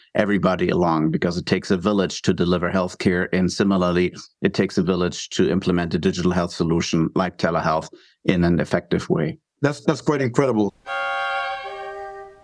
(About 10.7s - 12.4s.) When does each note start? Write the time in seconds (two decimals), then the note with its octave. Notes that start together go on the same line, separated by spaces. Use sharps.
10.87 C#5 F5 G5 D#6 F6
11.64 G4 D#5 G6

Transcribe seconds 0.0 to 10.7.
everybody along because it takes a village to deliver healthcare. And similarly, it takes a village to implement a digital health solution like telehealth in an effective way. That's that's quite incredible.